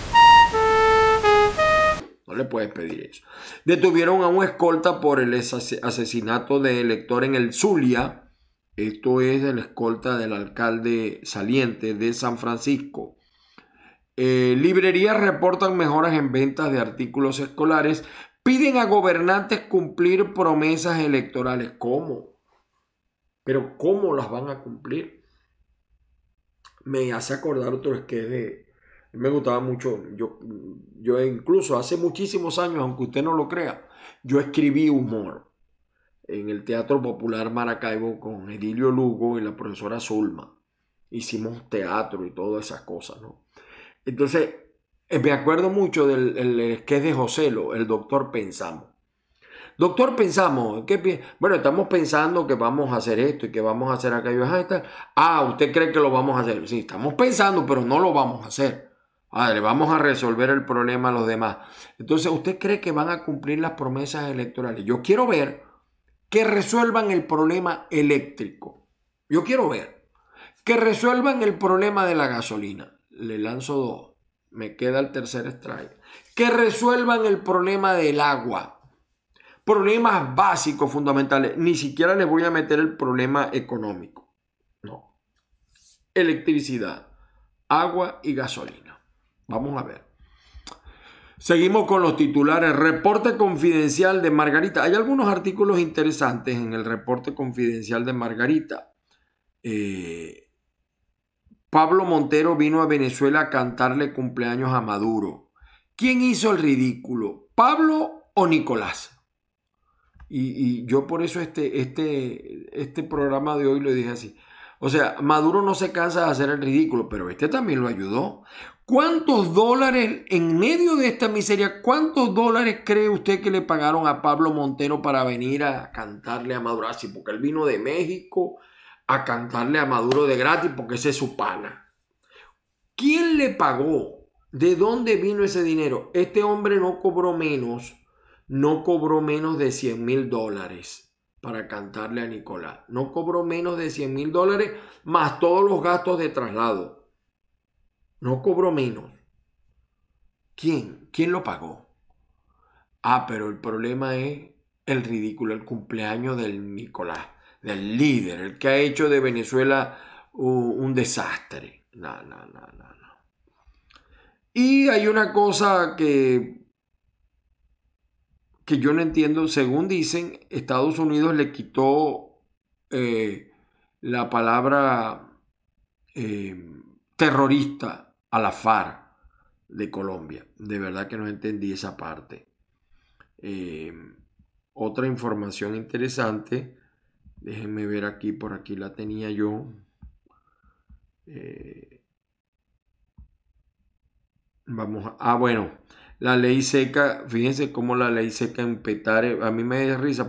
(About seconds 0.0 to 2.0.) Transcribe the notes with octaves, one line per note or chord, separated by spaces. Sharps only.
A#5
A4
G#4
D#5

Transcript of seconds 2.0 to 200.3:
No le puedes pedir eso. Detuvieron a un escolta por el asesinato de elector en el Zulia. Esto es el escolta del alcalde saliente de San Francisco. Eh, librerías reportan mejoras en ventas de artículos escolares. Piden a gobernantes cumplir promesas electorales. ¿Cómo? Pero ¿cómo las van a cumplir? Me hace acordar otro que de... Me gustaba mucho. Yo, yo incluso hace muchísimos años, aunque usted no lo crea, yo escribí humor en el Teatro Popular Maracaibo con Edilio Lugo y la profesora Zulma. Hicimos teatro y todas esas cosas, ¿no? Entonces, eh, me acuerdo mucho del que es de Joselo, el doctor Pensamos. Doctor, pensamos, ¿qué bueno, estamos pensando que vamos a hacer esto y que vamos a hacer aquello. Ah, ¿usted cree que lo vamos a hacer? Sí, estamos pensando, pero no lo vamos a hacer. Ah, vamos a resolver el problema a los demás. Entonces, ¿usted cree que van a cumplir las promesas electorales? Yo quiero ver que resuelvan el problema eléctrico. Yo quiero ver que resuelvan el problema de la gasolina le lanzo dos. Me queda el tercer strike. Que resuelvan el problema del agua. Problemas básicos, fundamentales. Ni siquiera les voy a meter el problema económico. No. Electricidad, agua y gasolina. Vamos a ver. Seguimos con los titulares. Reporte confidencial de Margarita. Hay algunos artículos interesantes en el reporte confidencial de Margarita. Eh, Pablo Montero vino a Venezuela a cantarle cumpleaños a Maduro. ¿Quién hizo el ridículo? ¿Pablo o Nicolás? Y, yo por eso este, este, este programa de hoy lo dije así. O sea, Maduro no se cansa de hacer el ridículo, pero este también lo ayudó. ¿Cuántos dólares, en medio de esta miseria, cuántos dólares cree usted que le pagaron a Pablo Montero para venir a cantarle a Maduro? Así, porque él vino de México, a cantarle a Maduro de gratis porque ese es su pana. ¿Quién le pagó? ¿De dónde vino ese dinero? Este hombre no cobró menos, no cobró menos de 100 mil dólares para cantarle a Nicolás. No cobró menos de 100 mil dólares más todos los gastos de traslado. No cobró menos. ¿Quién? ¿Quién lo pagó? Ah, pero el problema es el ridículo, el cumpleaños del Nicolás del líder, el que ha hecho de Venezuela un, desastre. No, no, no, no, no. Y hay una cosa que, que yo no entiendo. Según dicen, Estados Unidos le quitó eh, la palabra eh, terrorista a la FARC de Colombia. De verdad que no entendí esa parte. Eh, otra información interesante Déjenme ver aquí, por aquí la tenía yo. Eh, vamos a, ah, bueno, la ley seca, fíjense cómo la ley seca en Petare, a mí me da risa